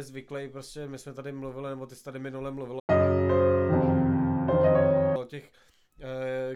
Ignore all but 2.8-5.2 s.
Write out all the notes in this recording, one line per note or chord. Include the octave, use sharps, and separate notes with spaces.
F#2 C#3 D#5
C5
F2 C3 D#3
F2 D#3 C5
D#5
C#5